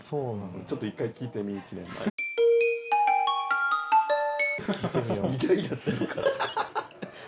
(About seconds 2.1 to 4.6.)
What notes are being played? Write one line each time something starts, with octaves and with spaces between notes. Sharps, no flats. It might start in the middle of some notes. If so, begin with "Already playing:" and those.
D7
A#4
D#7
G#5
G5
C#6
F6
D#6
A5
D5
C#7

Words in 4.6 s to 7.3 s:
聞いてみよう。イライラするから。